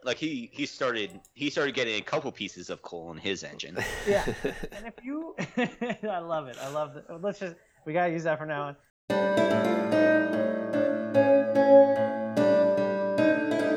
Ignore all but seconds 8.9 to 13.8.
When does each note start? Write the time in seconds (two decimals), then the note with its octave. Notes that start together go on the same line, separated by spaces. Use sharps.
9.10 G3 D4
9.37 E4
9.51 A2
9.65 F4
9.91 G3 D#4
10.33 A2
10.73 A2 D4
11.14 A2 C#4
11.55 A2 C#4
11.96 A2
12.37 G3 D4
12.77 G3
13.18 D3 D#4
13.51 E4
13.59 G3 D#4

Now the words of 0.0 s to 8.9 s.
Like he he started he started getting a couple pieces of coal in his engine. yeah. and if you, I love it. I love it. Let's just we gotta use that for now on.